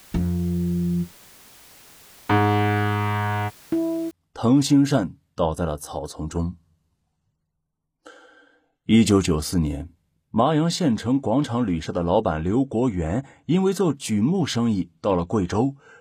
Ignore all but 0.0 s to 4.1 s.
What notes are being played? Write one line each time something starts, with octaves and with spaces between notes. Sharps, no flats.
F2 F3
G#2
E4